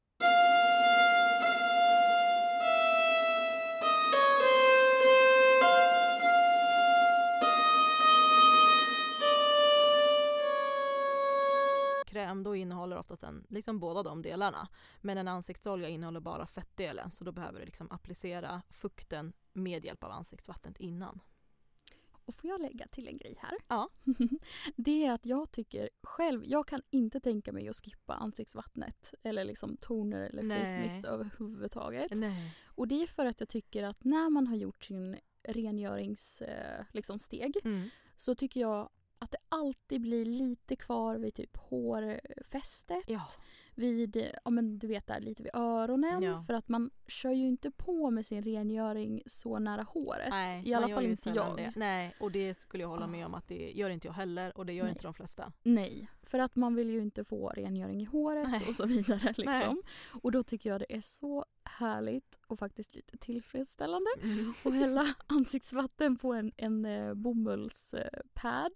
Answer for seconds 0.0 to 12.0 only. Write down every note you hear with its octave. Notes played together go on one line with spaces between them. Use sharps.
F5
F5
E5
D#5
C#5
C5
C5
F5
F5
D#5
D#5
D5
C#5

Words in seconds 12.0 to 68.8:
kräm då innehåller oftast en, liksom båda de delarna. Men en ansiktsolja innehåller bara fettdelen så då behöver du liksom applicera fukten med hjälp av ansiktsvattnet innan. Och får jag lägga till en grej här? Ja. det är att jag tycker själv, jag kan inte tänka mig att skippa ansiktsvattnet eller liksom toner eller Nej. face mist överhuvudtaget. Nej. Och det är för att jag tycker att när man har gjort sin rengöringssteg eh, liksom steg, Mm. så tycker jag att det alltid blir lite kvar vid typ hårfästet. Ja. Vid, ja men du vet där lite vid öronen. Ja. För att man kör ju inte på med sin rengöring så nära håret. Nej, I alla fall inte jag. Det. Nej, och det skulle jag hålla Ah. med om att det gör inte jag heller och det gör Nej. inte de flesta. Nej, för att man vill ju inte få rengöring i håret Nej. och så vidare. Liksom. Och då tycker jag det är så härligt och faktiskt lite tillfredsställande att hälla ansiktsvatten på en, en eh, bomullspad.